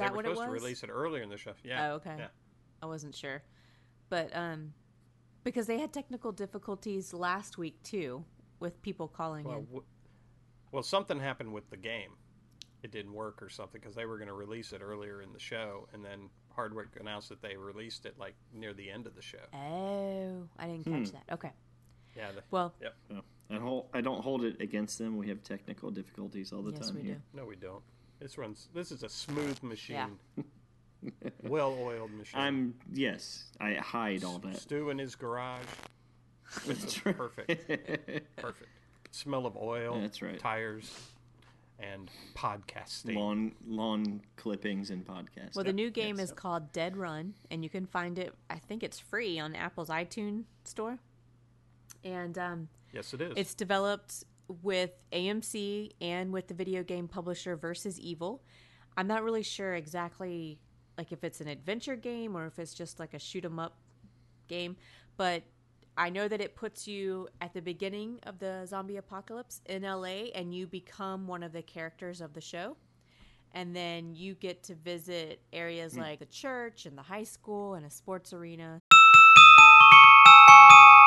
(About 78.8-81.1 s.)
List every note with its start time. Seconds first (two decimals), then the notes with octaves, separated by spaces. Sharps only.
78.91 E6 E7
79.14 E6 E7
79.36 D#6 E6 D#7
79.58 A5 D#6 D#7
79.80 C#6
79.92 C#6 C#7
80.04 C#6
80.25 G#5 E6 E7
80.48 G#5 C#6 C#7
80.70 D#6 E6 D#7